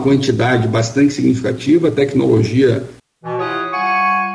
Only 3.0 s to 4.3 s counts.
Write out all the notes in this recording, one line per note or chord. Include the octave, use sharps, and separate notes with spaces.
B2 E3
E4 F4 G4 C#5 F#5 D#6
G3 F4 F#5 G#5 C#6